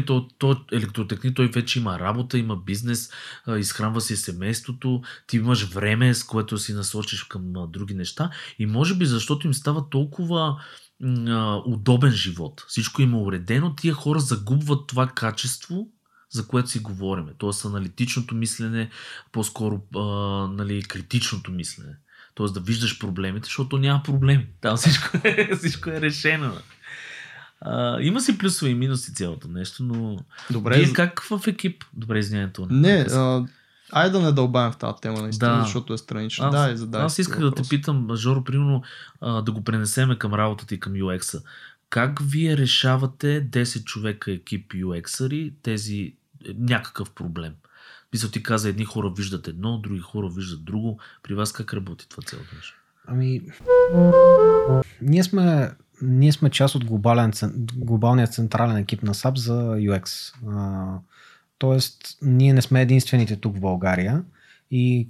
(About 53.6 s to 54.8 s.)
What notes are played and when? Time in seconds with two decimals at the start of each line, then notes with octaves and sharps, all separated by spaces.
53.68 B4
53.90 F3
54.13 C5
54.38 A4
54.68 C3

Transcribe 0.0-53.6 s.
то, то електротехник, той вече има работа, има бизнес, изхранва си семейството, ти имаш време, с което си насочиш към други неща и може би защото им става толкова удобен живот. Всичко им е уредено, тия хора загубват това качество, за което си говориме. Тоест аналитичното мислене, по-скоро а, нали, критичното мислене. Тоест да виждаш проблемите, защото няма проблеми. Там всичко е, всичко е решено. А, има си плюсове и минуси цялото нещо, но... Добре, Вие как в екип? Добре, извинявайте. Не, а, айде да не дълбаем в тази тема, наистина, Да. защото е странична. Аз, да, и задай аз исках да те питам, Жоро, примерно а, да го пренесеме към работата и към UX-а. Как вие решавате 10 човека екип UX-ари тези е, някакъв проблем? Мисля, ти каза, едни хора виждат едно, други хора виждат друго. При вас как работи това цялото нещо? Ами,